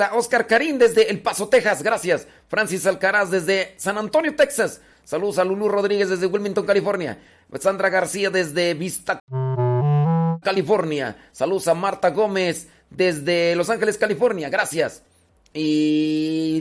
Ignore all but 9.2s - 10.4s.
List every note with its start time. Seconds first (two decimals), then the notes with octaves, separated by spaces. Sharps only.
9.31 C3
9.56 B2
9.82 D3
10.06 E3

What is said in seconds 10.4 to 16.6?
California. Saludos a Marta Gómez desde Los Ángeles, California. Gracias. Y